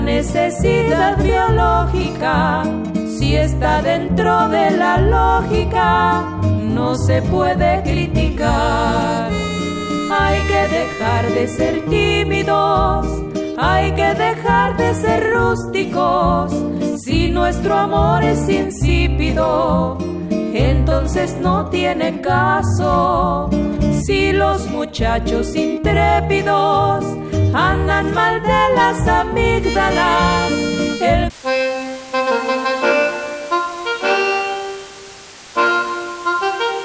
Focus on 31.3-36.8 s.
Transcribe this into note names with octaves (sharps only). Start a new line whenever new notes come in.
C4
C4
C4
A#3
C4
C4
F3 A#3 D4
F4
A#4
A#3 D4 G4
A#3 D4 F4
F4
G4
A#4